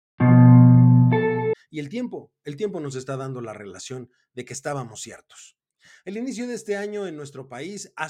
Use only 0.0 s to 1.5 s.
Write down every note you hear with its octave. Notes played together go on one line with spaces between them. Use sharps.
B2 F3
A4